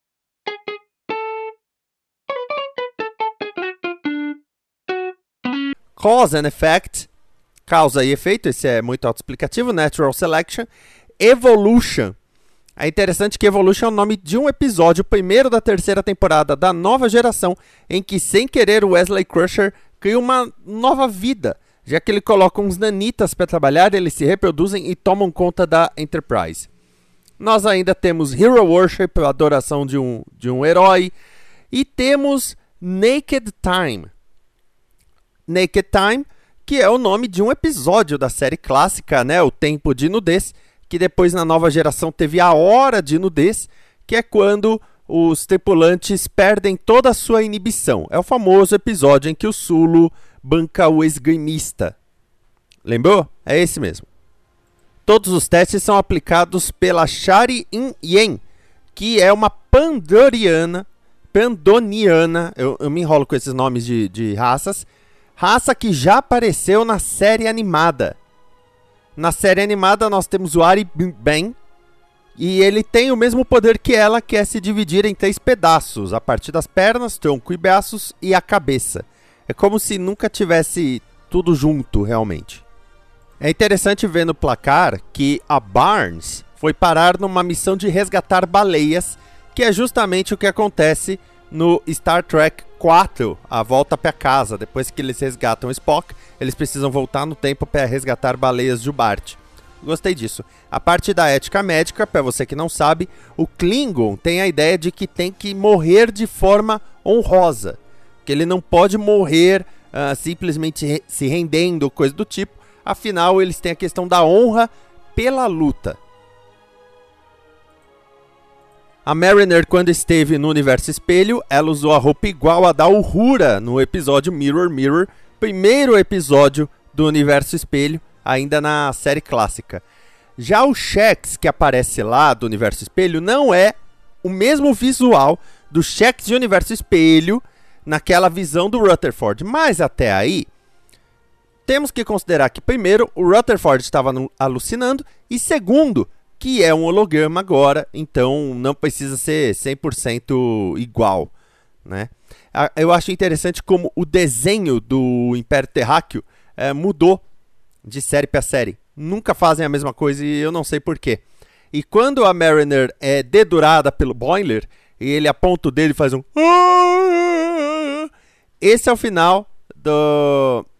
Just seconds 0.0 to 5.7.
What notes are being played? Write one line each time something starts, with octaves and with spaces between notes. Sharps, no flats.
G#4
G#4
A4
C#5
B4
D5
C#5
B4
A4
A4
G#4
F4
F#4
F4
D4
F#4
B3
C#4